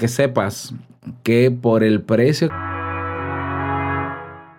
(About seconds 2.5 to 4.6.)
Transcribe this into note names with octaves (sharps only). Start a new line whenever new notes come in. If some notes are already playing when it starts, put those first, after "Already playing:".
Already playing: F#2 E3 C#4 E4
B4
F#2 C#3 E3 C#4 E4 F#4
G#4